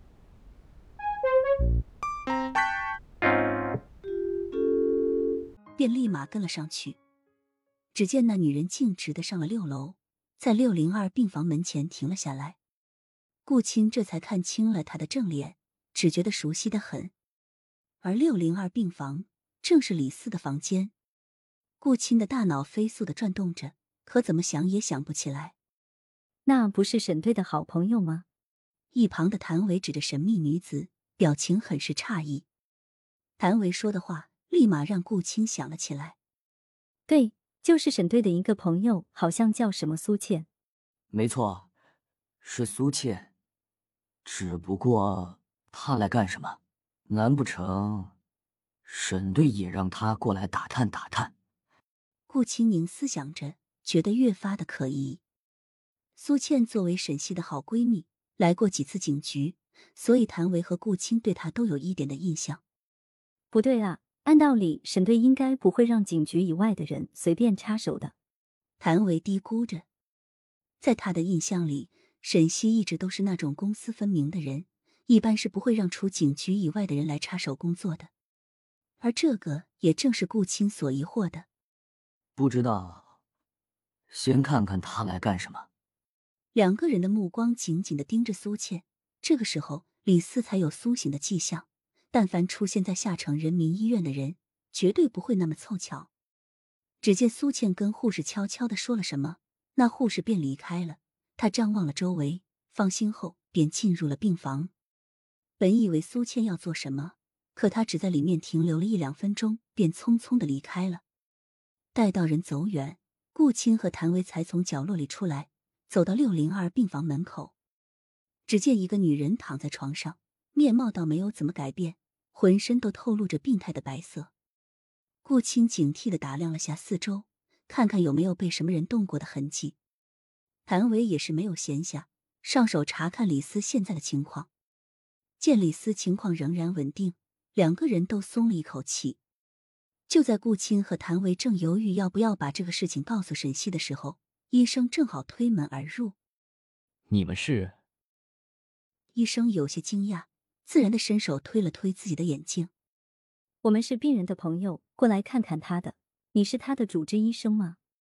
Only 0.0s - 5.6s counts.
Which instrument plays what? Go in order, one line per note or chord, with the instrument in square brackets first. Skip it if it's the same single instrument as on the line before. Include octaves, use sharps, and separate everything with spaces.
[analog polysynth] G#5
C5
C#5
A#1
[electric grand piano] D6
C4 A#5
G5 A5 C#6 F#6 G6 B6
[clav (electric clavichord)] G#2 C4 C#4 D#4 F4
[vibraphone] F4 G4
C#4 F4 G4 A4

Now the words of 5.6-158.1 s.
便立马跟了上去。只见那女人径直的上了六楼，在六零二病房门前停了下来。顾青这才看清了他的正脸，只觉得熟悉的很。而六零二病房正是李四的房间。顾青的大脑飞速的转动着，可怎么想也想不起来。那不是沈队的好朋友吗？一旁的谭维指着神秘女子，表情很是诧异。谭维说的话立马让顾青想了起来。对，就是沈队的一个朋友，好像叫什么苏倩。没错，是苏倩。只不过他来干什么？难不成沈队也让他过来打探打探？顾青宁思想着，觉得越发的可疑。苏倩作为沈西的好闺蜜，来过几次警局，所以谭维和顾青对她都有一点的印象。不对啊，按道理沈队应该不会让警局以外的人随便插手的。谭维嘀咕着，在他的印象里。沈西一直都是那种公私分明的人，一般是不会让除警局以外的人来插手工作的。而这个也正是顾青所疑惑的。不知道，先看看他来干什么。两个人的目光紧紧的盯着苏倩。这个时候，李四才有苏醒的迹象。但凡出现在下城人民医院的人，绝对不会那么凑巧。只见苏倩跟护士悄悄的说了什么，那护士便离开了。他张望了周围，放心后便进入了病房。本以为苏倩要做什么，可他只在里面停留了一两分钟，便匆匆的离开了。待到人走远，顾青和谭维才从角落里出来，走到六零二病房门口。只见一个女人躺在床上，面貌倒没有怎么改变，浑身都透露着病态的白色。顾青警惕的打量了下四周，看看有没有被什么人动过的痕迹。谭维也是没有闲暇，上手查看李斯现在的情况。见李斯情况仍然稳定，两个人都松了一口气。就在顾青和谭维正犹豫要不要把这个事情告诉沈西的时候，医生正好推门而入。你们是？医生有些惊讶，自然的伸手推了推自己的眼镜。我们是病人的朋友，过来看看他的。你是他的主治医生吗？